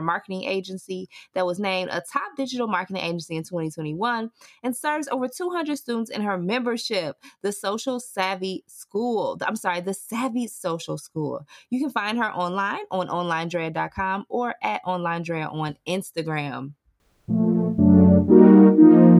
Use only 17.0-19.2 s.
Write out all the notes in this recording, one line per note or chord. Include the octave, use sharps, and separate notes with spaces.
A#2 F3 A3
F#2 C#3 F#3 A3 D4
G3 A#3 D#4 F#4 A#4
F3 A#3 D#4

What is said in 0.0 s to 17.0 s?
marketing agency that was named a top digital digital marketing agency in 2021 and serves over 200 students in her membership, the Social Savvy School. I'm sorry, the Savvy Social School. You can find her online on onlinedrea.com or at onlinedrea on Instagram.